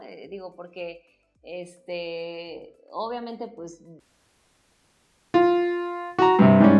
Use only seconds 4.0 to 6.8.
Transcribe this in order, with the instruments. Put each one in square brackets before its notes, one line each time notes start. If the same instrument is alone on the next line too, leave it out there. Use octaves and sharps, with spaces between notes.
[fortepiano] F4
F#4 A#5
G2 C3
G#2 G3 C#4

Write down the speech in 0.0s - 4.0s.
Eh, digo, porque este, obviamente, pues,